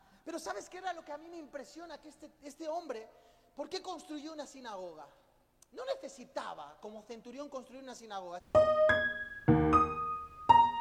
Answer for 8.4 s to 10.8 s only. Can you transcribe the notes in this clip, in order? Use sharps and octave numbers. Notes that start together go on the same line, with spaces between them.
D#5
G#6
D#2
D#6
A#5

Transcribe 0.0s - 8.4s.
Pero ¿sabes qué era lo que a mí me impresiona? Que este, este hombre, ¿por qué construyó una sinagoga? No necesitaba, como centurión, construir una sinagoga.